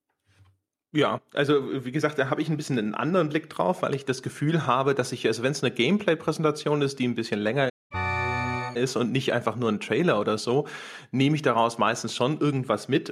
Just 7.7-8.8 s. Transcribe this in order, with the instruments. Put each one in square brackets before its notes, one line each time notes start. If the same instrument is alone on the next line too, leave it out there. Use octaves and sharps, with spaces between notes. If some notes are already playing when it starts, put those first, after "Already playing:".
[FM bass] F#2 [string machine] B2 C#7 [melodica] F#4 A5 D#6 [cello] D5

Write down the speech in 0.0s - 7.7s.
Ja, also wie gesagt, da habe ich ein bisschen einen anderen Blick drauf, weil ich das Gefühl habe, dass ich, also wenn es eine Gameplay-Präsentation ist, die ein bisschen länger